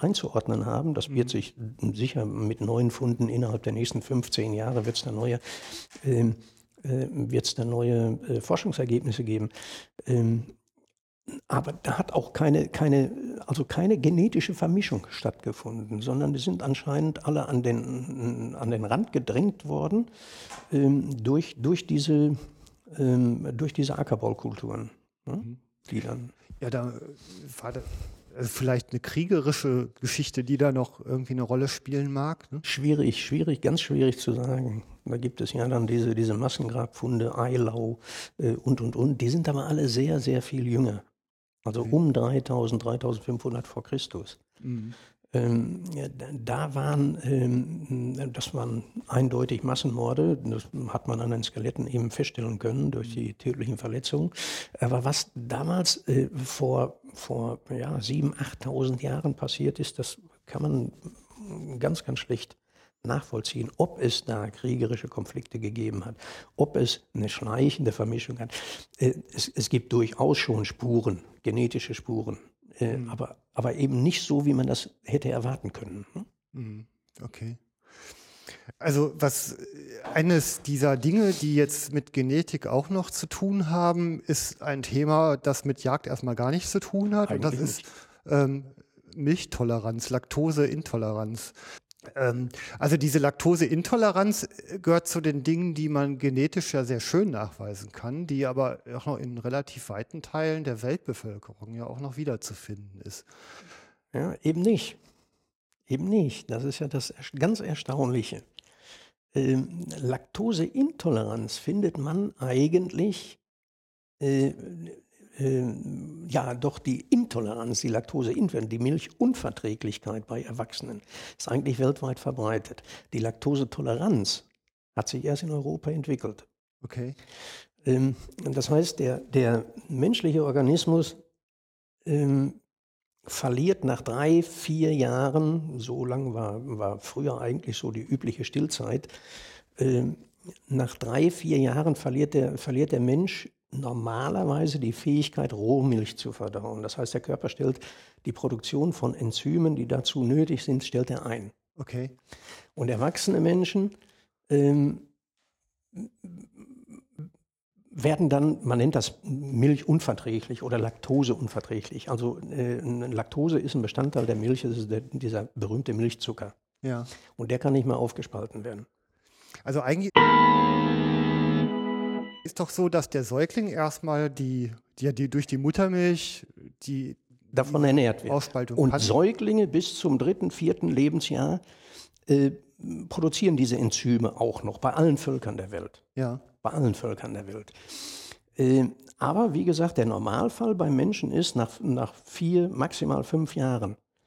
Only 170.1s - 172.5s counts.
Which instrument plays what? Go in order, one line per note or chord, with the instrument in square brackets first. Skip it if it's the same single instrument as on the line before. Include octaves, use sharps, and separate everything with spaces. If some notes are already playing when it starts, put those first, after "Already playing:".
[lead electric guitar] D#2 [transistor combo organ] G#3 B3 E4 [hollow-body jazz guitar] A#4 [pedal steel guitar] B5